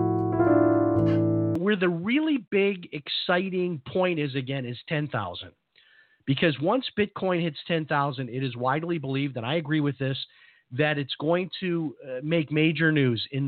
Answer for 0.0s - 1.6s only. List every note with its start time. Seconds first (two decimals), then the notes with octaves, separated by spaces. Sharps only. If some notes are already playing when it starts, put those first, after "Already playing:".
Already playing: A2 F3 E4 F#4
0.32 E4
0.39 F4
0.47 D4 E4
0.94 A2 E3